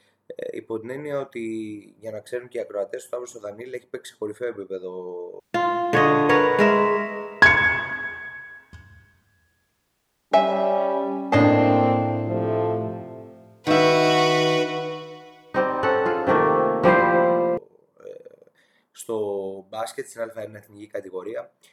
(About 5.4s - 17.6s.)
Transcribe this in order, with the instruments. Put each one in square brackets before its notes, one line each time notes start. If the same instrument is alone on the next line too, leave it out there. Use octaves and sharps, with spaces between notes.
[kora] F4
D3 C#5 D#5
A#4 B4 C#5 F#5
G#3 A#4 E5
[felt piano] G#6 C#7
[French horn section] G3 C#4 [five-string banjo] E5 G#5
[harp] A2 C7 [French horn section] A#3 C4 [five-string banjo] D4 D#5 A5
[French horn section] C3 F3 A3
[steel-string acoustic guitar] D#3 E5 [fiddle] F#4 B4
[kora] G3 C4 D#4
C#4 A4 F#5
F4 G#4
C3 D#3 A3 A#3
F3 G3 E4 C5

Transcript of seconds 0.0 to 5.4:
ε, υπό την έννοια ότι για να ξέρουν και οι ακροατές ο Σταύρος ο Δανίλη έχει παίξει κορυφαίο επίπεδο